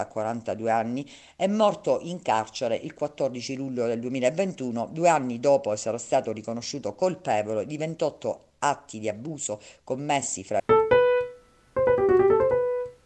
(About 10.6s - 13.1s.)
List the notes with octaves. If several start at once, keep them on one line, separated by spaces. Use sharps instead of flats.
A4
B4
C5
B4
G4
F#4
G4
A4
C5
B4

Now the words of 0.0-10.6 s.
a 42 anni, è morto in carcere il 14 luglio del 2021, due anni dopo essere stato riconosciuto colpevole di 28 atti di abuso commessi fra